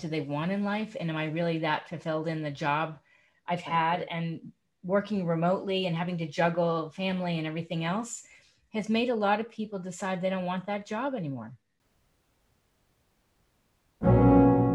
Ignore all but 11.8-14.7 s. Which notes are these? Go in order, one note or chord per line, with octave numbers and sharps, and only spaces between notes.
A#1 B2 F#3 C#4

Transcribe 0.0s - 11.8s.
do they want in life? And am I really that fulfilled in the job I've had? And working remotely and having to juggle family and everything else has made a lot of people decide they don't want that job anymore.